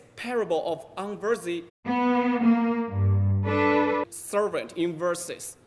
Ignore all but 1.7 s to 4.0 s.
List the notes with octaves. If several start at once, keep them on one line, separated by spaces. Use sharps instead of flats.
B3
A#3
G2
D4 A4 B4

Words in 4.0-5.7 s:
servant in verses